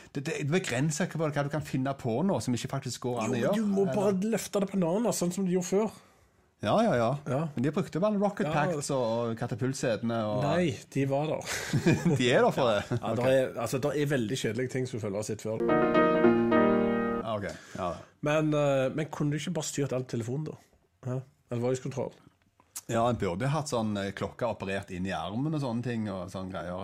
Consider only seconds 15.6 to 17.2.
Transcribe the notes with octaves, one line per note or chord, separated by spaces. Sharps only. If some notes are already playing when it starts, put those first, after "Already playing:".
Already playing: F3 A#3
D3 D#4
F4
F3 A#3 D#4
D#4
A#2 F4
G3 A#3 D#4